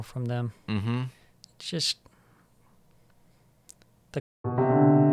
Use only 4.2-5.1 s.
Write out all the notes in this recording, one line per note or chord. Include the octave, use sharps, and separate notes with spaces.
B2
C3
D3